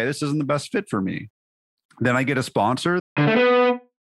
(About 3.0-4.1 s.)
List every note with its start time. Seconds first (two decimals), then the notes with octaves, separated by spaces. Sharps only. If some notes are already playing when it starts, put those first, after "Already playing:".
3.18 D3
3.27 A3
3.36 B3